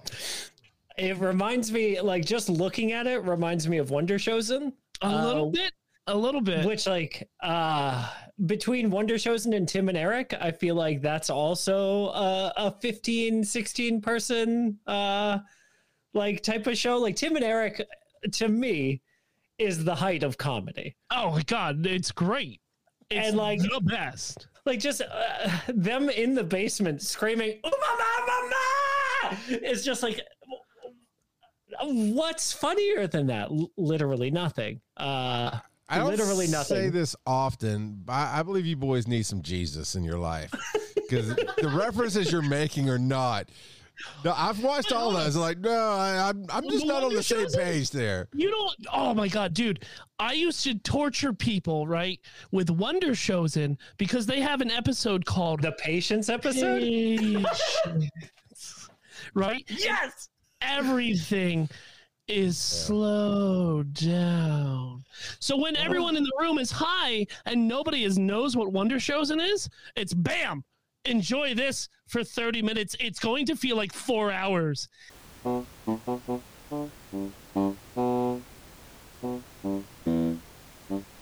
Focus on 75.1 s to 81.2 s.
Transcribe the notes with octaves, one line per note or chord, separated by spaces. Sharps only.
B2
A2
B2
B2
D3
G2
G2
B2
B2
G2
E2
G2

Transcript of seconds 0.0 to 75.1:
It reminds me, like, just looking at it reminds me of Wonder Showzen. A little Uh, bit, a little bit. Which, like, uh, between Wonder Showzen and Tim and Eric, I feel like that's also uh, a 15, 16 person, uh, like, type of show. Like, Tim and Eric, to me, is the height of comedy. oh my god, it's great. It's And, like- the best. like just uh, them in the basement screaming "Oh, mama, mama!" It's just like what's funnier than that? L- literally nothing. Uh, I don't literally nothing. say this often, but I I believe you boys need some Jesus in your life because the references you're making are not. No, I've watched all those. Like, no, I, I'm, I'm just The not on the same page there. You don't. Oh my god, dude! I used to torture people right with Wonder Showzen because they have an episode called the patience episode. Patience. right? Yes. Everything is slowed down. So when oh. everyone in the room is high and nobody is knows what Wonder Showzen is, it's bam. Enjoy this for 30 minutes. It's going to feel like four hours.